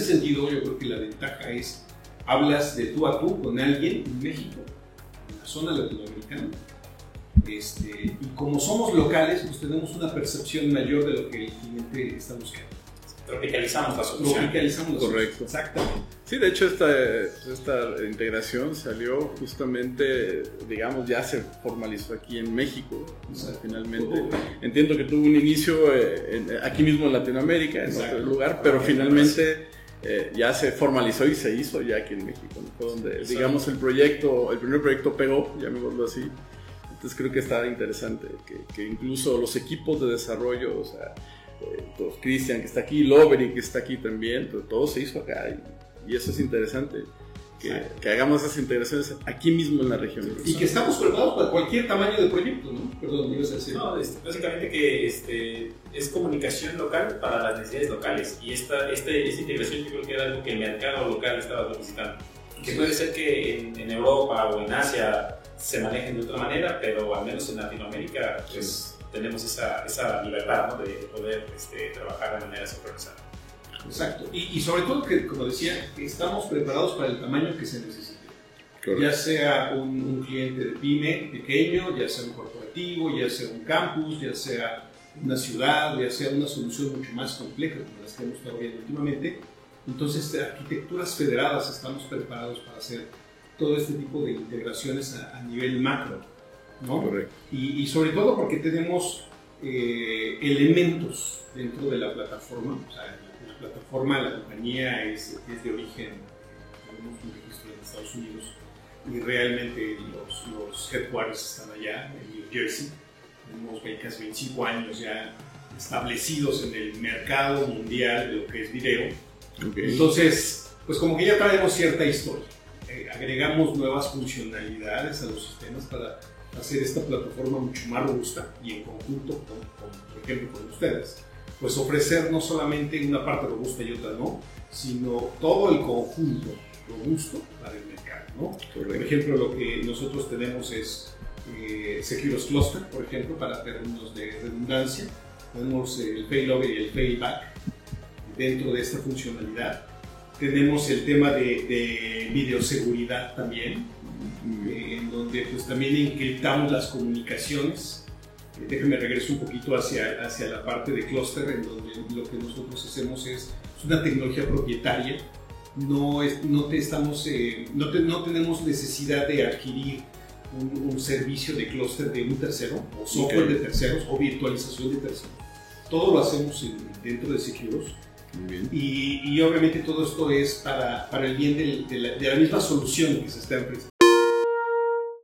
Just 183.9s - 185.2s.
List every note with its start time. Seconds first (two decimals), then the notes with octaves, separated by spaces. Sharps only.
184.01 F4 A#4